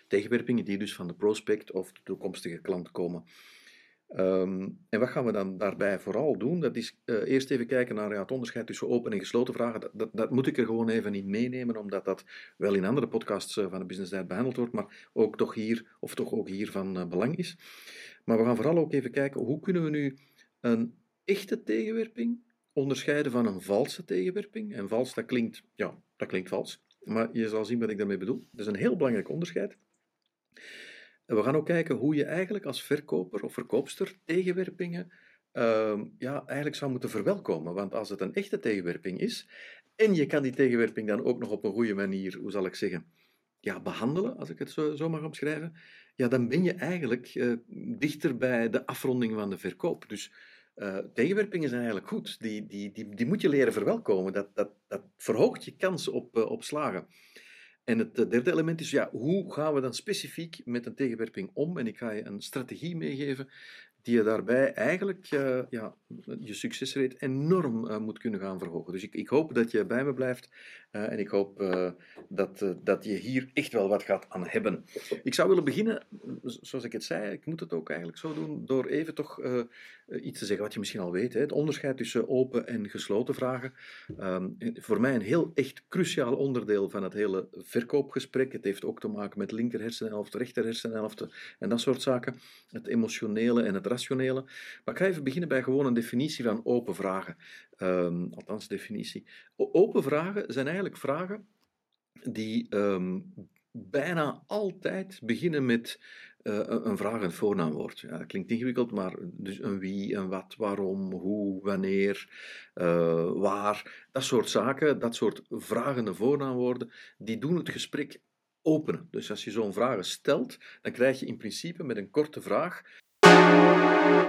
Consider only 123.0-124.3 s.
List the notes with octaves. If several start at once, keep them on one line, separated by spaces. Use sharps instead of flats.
F3 D4 D#4 F#4 G#4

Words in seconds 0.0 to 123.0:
Tegenwerpingen die dus van de prospect of de toekomstige klant komen. Um, en wat gaan we dan daarbij vooral doen? Dat is uh, eerst even kijken naar ja, het onderscheid tussen open en gesloten vragen. Dat, dat, moet ik er gewoon even niet meenemen, omdat dat wel in andere podcasts uh, van de Business Diet behandeld wordt, maar ook toch hier, of toch ook hier van uh, belang is. Maar we gaan vooral ook even kijken, hoe kunnen we nu een echte tegenwerping onderscheiden van een valse tegenwerping? En vals, dat klinkt, ja, dat klinkt vals. Maar je zal zien wat ik daarmee bedoel. Dat is een heel belangrijk onderscheid. We gaan ook kijken hoe je eigenlijk als verkoper of verkoopster tegenwerpingen uh, ja, eigenlijk zou moeten verwelkomen. Want als het een echte tegenwerping is, en je kan die tegenwerping dan ook nog op een goede manier, hoe zal ik zeggen, ja, behandelen, als ik het zo, zo mag omschrijven, ja, dan ben je eigenlijk uh, dichter bij de afronding van de verkoop. Dus uh, tegenwerpingen zijn eigenlijk goed. Die, die, die, die moet je leren verwelkomen. Dat, dat, dat verhoogt je kans op, uh, op slagen. En het derde element is, ja, hoe gaan we dan specifiek met een tegenwerping om? En ik ga je een strategie meegeven die je daarbij eigenlijk uh, ja, je succesrate enorm uh, moet kunnen gaan verhogen. Dus ik, ik, hoop dat je bij me blijft uh, en ik hoop dat, dat je hier echt wel wat gaat aan hebben. Ik zou willen beginnen, zoals ik het zei, ik moet het ook eigenlijk zo doen, door even toch iets te zeggen wat je misschien al weet. Hè, het onderscheid tussen open en gesloten vragen. Um, voor mij een heel echt cruciaal onderdeel van het hele verkoopgesprek. Het heeft ook te maken met linker hersenhelft, rechter en dat soort zaken. Het emotionele en het rationele. Maar ik ga even beginnen bij gewoon een definitie van open vragen. Um, althans, definitie. Open vragen zijn eigenlijk vragen die um, bijna altijd beginnen met uh, een vraag en voornaamwoord. Ja, dat klinkt ingewikkeld, maar dus een wie, een wat, waarom, hoe, wanneer, uh, waar, dat soort zaken, dat soort vragende voornaamwoorden, die doen het gesprek Dus als je zo'n vragen stelt, dan krijg je in principe met een korte vraag